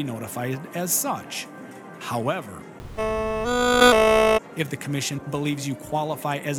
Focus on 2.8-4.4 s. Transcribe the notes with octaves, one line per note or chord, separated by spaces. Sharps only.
A3
B3
B3
A3